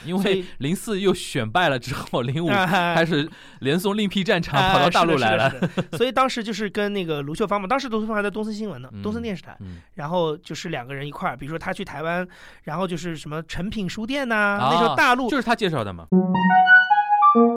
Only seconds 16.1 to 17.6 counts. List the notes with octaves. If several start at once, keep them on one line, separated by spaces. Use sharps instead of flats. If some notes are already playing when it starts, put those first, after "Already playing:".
F#3
A#5
F#5
F#6
G#5
D6
A#3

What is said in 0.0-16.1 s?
因为零四又选败了之后， 零五啊开始连宋另辟战场，哎跑到大陆来了。所以当时就是跟那个卢秀芳嘛，当时卢秀芳还在东森新闻呢，嗯东森电视台，嗯，然后就是两个人一块儿，比如说他去台湾，然后就是什么诚品书店呐、啊那时候大陆就是他介绍的嘛。